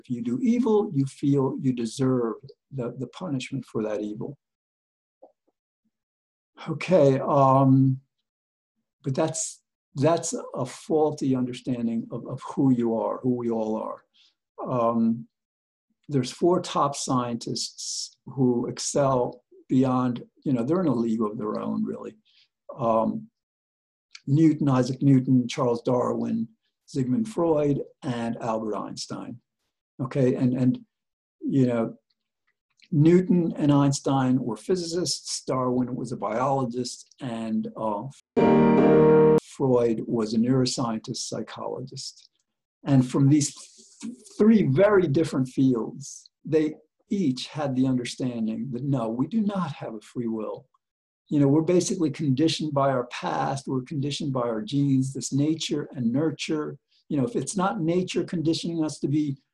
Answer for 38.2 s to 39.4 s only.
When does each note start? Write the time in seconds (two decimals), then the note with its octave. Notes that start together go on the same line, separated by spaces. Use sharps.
38.37 D#3 G3 A#3
38.77 D#3 G3 A#3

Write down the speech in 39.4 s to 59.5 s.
Freud was a neuroscientist, psychologist. And from these th- three very different fields, they each had the understanding that no, we do not have a free will. You know, we're basically conditioned by our past, we're conditioned by our genes, this nature and nurture. You know, if it's not nature conditioning us to be